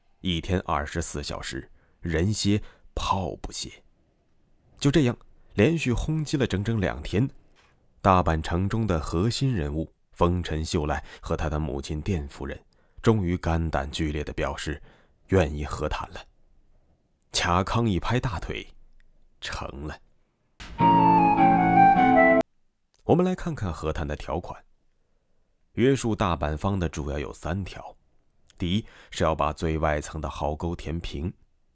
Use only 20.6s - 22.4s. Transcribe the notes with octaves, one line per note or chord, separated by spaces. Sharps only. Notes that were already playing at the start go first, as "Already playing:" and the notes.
A#2 F3 A3 C#4 E4 A#5
A5
G#5
A#2 F3 A3 C#4 E4 G5
F#5
G5
F#3 A3 C4 E4 A4 F#5
E5